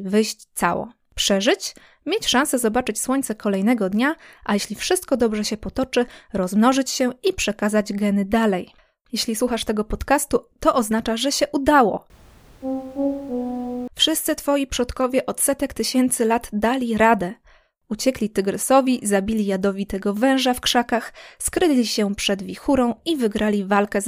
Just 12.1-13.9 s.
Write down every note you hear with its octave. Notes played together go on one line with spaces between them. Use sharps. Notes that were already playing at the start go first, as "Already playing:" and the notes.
C4
C#4
B3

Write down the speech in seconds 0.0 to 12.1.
wyjść cało. Przeżyć, mieć szansę zobaczyć słońce kolejnego dnia, a jeśli wszystko dobrze się potoczy, rozmnożyć się i przekazać geny dalej. Jeśli słuchasz tego podcastu, to oznacza, że się udało.